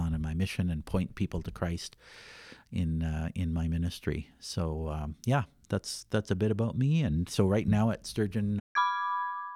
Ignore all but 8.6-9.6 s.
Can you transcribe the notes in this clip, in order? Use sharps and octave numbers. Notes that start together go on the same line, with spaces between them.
B5 D6 G#6